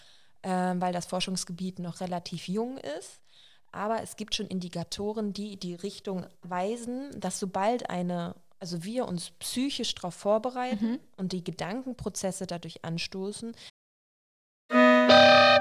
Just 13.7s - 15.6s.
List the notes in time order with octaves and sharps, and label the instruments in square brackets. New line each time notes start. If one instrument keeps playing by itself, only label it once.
[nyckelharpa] B3 D#5
[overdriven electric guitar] D5 D#5 [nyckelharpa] G5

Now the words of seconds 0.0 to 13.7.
ähm, weil das Forschungsgebiet noch relativ jung ist. Aber es gibt schon Indikatoren, die die Richtung weisen, dass sobald eine, also wir uns psychisch darauf vorbereiten und die Gedankenprozesse dadurch anstoßen,